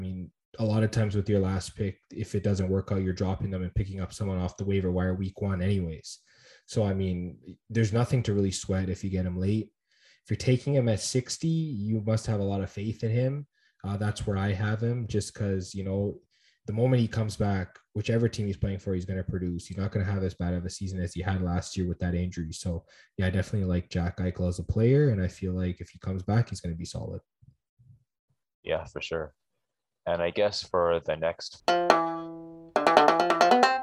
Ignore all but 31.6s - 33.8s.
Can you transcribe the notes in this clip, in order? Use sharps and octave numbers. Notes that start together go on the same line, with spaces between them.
F3
E3
D3
E3
D3
E3
F3
E3
F3
B3
C4